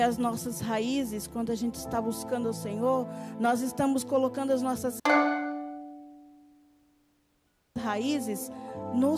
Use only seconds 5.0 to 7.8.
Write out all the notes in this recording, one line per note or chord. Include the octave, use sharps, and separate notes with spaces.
D4 F#5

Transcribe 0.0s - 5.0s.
as nossas raízes, quando a gente está buscando o Senhor, nós estamos colocando as nossas